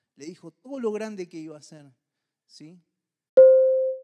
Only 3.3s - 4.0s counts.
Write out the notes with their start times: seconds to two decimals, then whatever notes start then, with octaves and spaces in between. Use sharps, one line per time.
3.37 C5